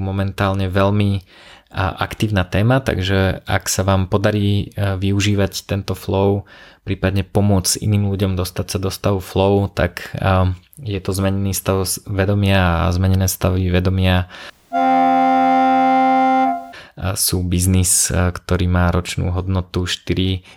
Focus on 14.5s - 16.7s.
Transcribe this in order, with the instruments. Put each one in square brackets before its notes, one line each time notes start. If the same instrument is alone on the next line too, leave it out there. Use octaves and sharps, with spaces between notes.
[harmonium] C4 F5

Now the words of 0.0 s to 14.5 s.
momentálne veľmi aktívna téma, takže ak sa vám podarí využívať tento flow, prípadne pomôcť iným ľuďom dostať sa do stavu flow, tak je to zmenený stav vedomia a zmenené stavy vedomia